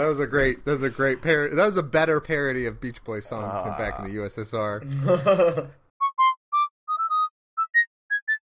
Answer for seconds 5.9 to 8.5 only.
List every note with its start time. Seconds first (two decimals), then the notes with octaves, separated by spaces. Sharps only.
6.01 C#6
6.18 C6
6.53 D6
6.88 D#6
6.98 E6
7.10 D#6
7.58 E6
7.75 A#6
8.11 G#6
8.28 A6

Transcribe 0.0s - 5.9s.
that was a great. That was a great parody. That was a better parody of Beach Boy songs than back in the USSR.